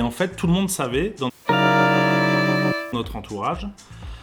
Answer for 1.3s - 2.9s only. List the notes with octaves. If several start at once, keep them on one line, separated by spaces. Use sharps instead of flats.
C#3 F#3 D#4 E4 A#4 D5 F5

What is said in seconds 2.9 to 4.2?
notre entourage